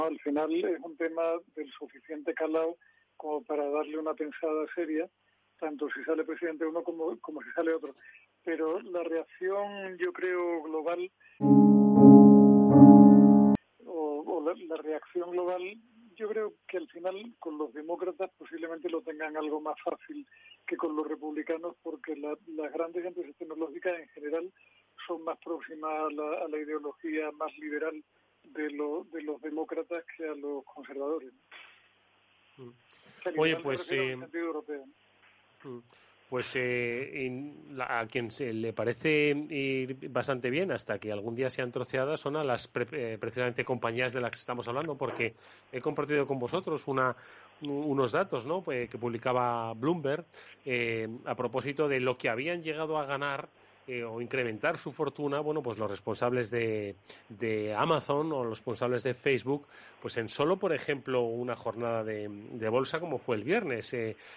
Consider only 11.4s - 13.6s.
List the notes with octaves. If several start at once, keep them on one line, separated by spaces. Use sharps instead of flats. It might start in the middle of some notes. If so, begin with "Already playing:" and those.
Already playing: C#3 G#3 D4
C#3 G#3 D4
C#3 G#3 D4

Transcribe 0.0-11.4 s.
Al final es un tema del suficiente calado como para darle una pensada seria, tanto si sale presidente uno como, como si sale otro. Pero la reacción, yo creo, global,